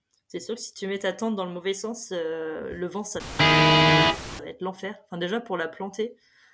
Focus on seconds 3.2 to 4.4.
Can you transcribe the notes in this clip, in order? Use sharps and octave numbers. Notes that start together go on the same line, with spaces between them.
D#3 E4 G#4